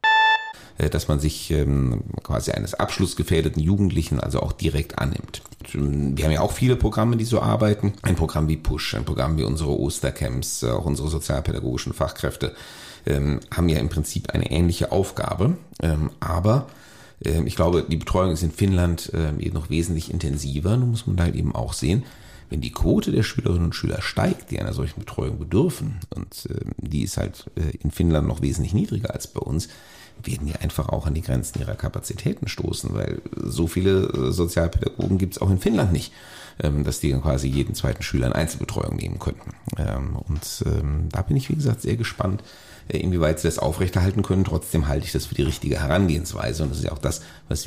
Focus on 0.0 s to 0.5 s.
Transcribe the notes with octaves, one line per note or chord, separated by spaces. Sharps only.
A5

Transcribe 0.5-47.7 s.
äh, dass man sich ähm, quasi eines abschlussgefährdeten Jugendlichen also auch direkt annimmt. Wir haben ja auch viele Programme, die so arbeiten. Ein Programm wie Push, ein Programm wie unsere Ostercamps, auch unsere sozialpädagogischen Fachkräfte haben ja im Prinzip eine ähnliche Aufgabe, aber ich glaube, die Betreuung ist in Finnland eben noch wesentlich intensiver. Nun muss man halt eben auch sehen, wenn die Quote der Schülerinnen und Schüler steigt, die einer solchen Betreuung bedürfen, und äh, die ist halt äh, in Finnland noch wesentlich niedriger als bei uns, werden die einfach auch an die Grenzen ihrer Kapazitäten stoßen, weil so viele äh, Sozialpädagogen gibt es auch in Finnland nicht, ähm, dass die quasi jeden zweiten Schüler in Einzelbetreuung nehmen könnten. Ähm, und ähm, da bin ich, wie gesagt, sehr gespannt, äh, inwieweit sie das aufrechterhalten können. Trotzdem halte ich das für die richtige Herangehensweise und das ist ja auch das, was